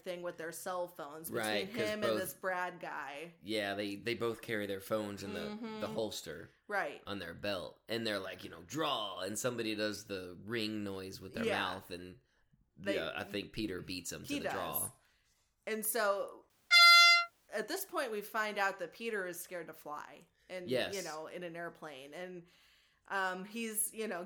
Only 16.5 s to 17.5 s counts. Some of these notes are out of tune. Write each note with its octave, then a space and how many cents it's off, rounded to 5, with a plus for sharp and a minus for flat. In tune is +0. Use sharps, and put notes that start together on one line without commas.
F5 -20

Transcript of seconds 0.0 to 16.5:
thing with their cell phones between Right, him both- and this Brad guy. Yeah, they they both carry their phones in the Mm-hmm. the holster Right. on their belt, and they're like, you know, draw, and somebody does the ring noise with their Yeah. mouth, and They- yeah, I think Peter beats them to the does. draw. And so